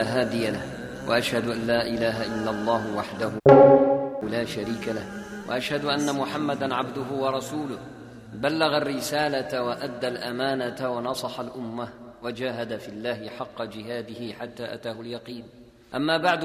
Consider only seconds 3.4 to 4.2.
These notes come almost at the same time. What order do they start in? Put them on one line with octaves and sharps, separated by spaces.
C#3 C#4 C4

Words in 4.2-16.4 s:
لا شريك له وأشهد أن محمدا عبده ورسوله. بلغ الرسالة وأدى الأمانة ونصح الأمة وجاهد في الله حق جهاده حتى أتاه اليقين. أما بعد